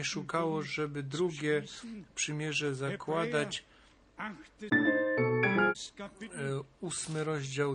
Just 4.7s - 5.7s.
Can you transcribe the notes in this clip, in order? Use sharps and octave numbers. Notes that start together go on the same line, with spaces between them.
A2 D4 A6
D#4 C5
B2 A4 C#7
G3 G#6 D7
F3 G#4 F6